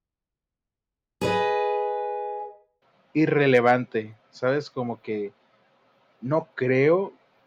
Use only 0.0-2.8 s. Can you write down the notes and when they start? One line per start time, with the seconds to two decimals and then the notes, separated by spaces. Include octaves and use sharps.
1.21 G#4 B4 D#5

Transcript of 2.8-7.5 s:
irrelevante, ¿sabes? Como que no creo